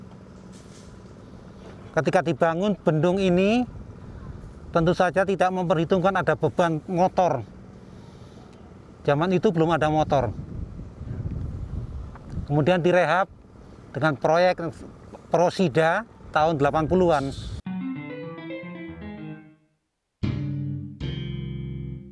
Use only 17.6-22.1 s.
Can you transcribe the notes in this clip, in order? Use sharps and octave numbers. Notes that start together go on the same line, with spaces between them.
F#3
C4
D3
B4
E3
E4
C5
F3
E4
E2
G#3
D#3
G2 C#3 G#3 D4
C2 D#3 F3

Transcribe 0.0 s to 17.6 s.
Ketika dibangun bendung ini tentu saja tidak memperhitungkan ada beban motor. Zaman itu belum ada motor. Kemudian direhab dengan proyek Prosida tahun 80-an,